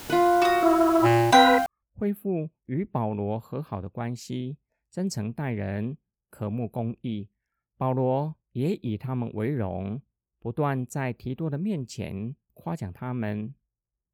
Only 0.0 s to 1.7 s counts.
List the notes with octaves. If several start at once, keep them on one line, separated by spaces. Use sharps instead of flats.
F4 B4
F#4 D#6
E4
A#2
C4 B4 F5 G5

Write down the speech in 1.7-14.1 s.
恢复与保罗和好的关系，真诚待人，渴慕公义。保罗也以他们为荣，不断在提多的面前夸奖他们。